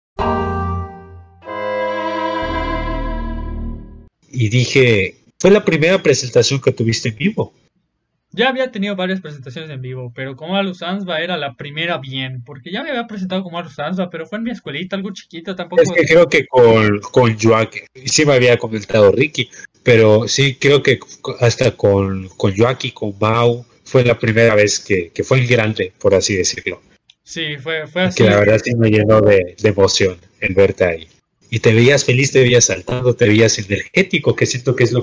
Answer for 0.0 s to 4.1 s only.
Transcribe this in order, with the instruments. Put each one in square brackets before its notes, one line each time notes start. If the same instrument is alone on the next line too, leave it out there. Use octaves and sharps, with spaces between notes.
[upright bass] F2 [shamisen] G#3 A#3 A#5 [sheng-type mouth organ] G4
[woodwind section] G#2 C5 [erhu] E4
[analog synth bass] D#1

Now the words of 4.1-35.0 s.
y dije, fue la primera presentación que tuviste en vivo. Ya había tenido varias presentaciones en vivo, pero como Alu Sanzba era la primera bien, porque ya me había presentado como Alu Sanzba, pero fue en mi escuelita, algo chiquito, tampoco. Es que creo que con, con Joaquín, sí me había comentado Ricky, pero sí creo que hasta con, con Joaquín, con Mau, fue la primera vez que, que fue el grande, por así decirlo. Sí, fue, fue así. Que la verdad sí me llenó de, de emoción el verte ahí. Y te veías feliz, te veías saltando, te veías energético, que siento que es lo